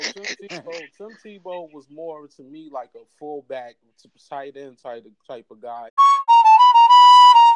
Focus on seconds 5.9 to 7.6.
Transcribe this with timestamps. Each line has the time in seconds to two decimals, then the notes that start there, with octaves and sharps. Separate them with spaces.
5.98 C#6
6.28 A#5
6.43 A5
6.58 B5
6.73 A#5
6.88 B5
7.34 A#5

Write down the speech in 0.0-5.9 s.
Tim Tebow, Tim Tebow was more to me like a fullback, tight end type type of guy.